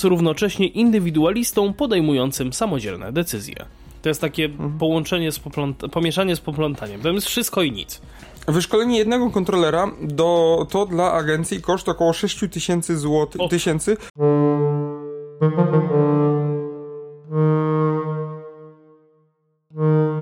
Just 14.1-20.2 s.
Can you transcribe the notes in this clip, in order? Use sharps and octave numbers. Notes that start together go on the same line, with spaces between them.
D3
D#3
F3
D#3
D3
D#3
D#3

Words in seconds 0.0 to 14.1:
równocześnie indywidualistą podejmującym samodzielne decyzje. To jest takie mhm. połączenie z popląt- pomieszanie z poplątaniem. To jest wszystko i nic. Wyszkolenie jednego kontrolera do, to dla agencji koszt około 6 tysięcy złotych, tysięcy,